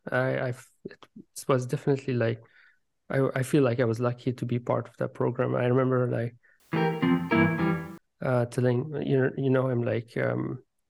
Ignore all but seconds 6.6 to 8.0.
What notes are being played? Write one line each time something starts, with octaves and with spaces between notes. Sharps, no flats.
E3 A3 D4 G4 A#4
F2 C3 F3 C4
G2 E3 A#3 E4 A#4
F2 E3 G3